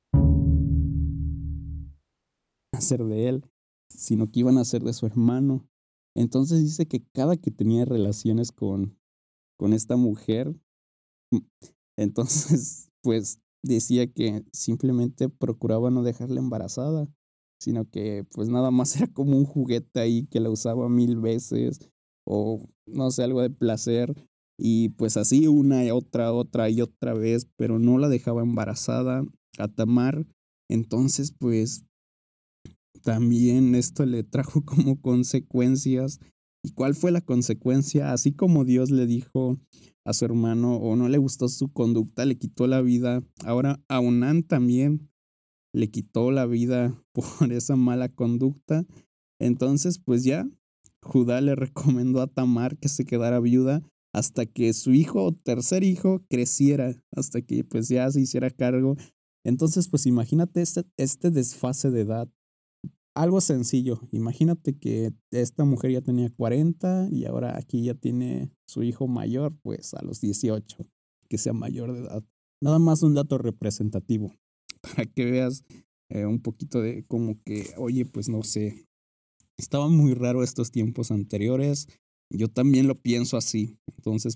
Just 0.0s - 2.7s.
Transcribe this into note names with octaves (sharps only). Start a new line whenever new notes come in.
D1 D#2 C#3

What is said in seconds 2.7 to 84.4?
a ser de él, sino que iban a ser de su hermano. Entonces dice que cada que tenía relaciones con, con esta mujer, entonces pues decía que simplemente procuraba no dejarla embarazada, sino que pues nada más era como un juguete ahí que la usaba mil veces o no sé, algo de placer. Y pues así una y otra, otra y otra vez, pero no la dejaba embarazada a Tamar. Entonces, pues también esto le trajo como consecuencias. ¿Y cuál fue la consecuencia? Así como Dios le dijo a su hermano o no le gustó su conducta, le quitó la vida. Ahora a Unán también le quitó la vida por esa mala conducta. Entonces, pues ya Judá le recomendó a Tamar que se quedara viuda hasta que su hijo o tercer hijo creciera, hasta que pues ya se hiciera cargo. Entonces, pues imagínate este, este desfase de edad. Algo sencillo, imagínate que esta mujer ya tenía 40 y ahora aquí ya tiene su hijo mayor, pues a los 18, que sea mayor de edad. Nada más un dato representativo. para que veas eh, un poquito de como que, oye, pues no sé, estaba muy raro estos tiempos anteriores, yo también lo pienso así, entonces